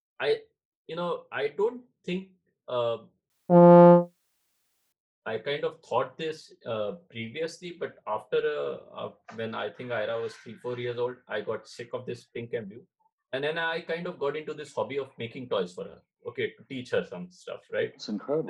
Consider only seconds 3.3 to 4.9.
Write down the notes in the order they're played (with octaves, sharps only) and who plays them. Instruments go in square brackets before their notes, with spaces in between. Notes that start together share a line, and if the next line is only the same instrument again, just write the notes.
[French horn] F3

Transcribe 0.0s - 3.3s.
i you know i don't think uh,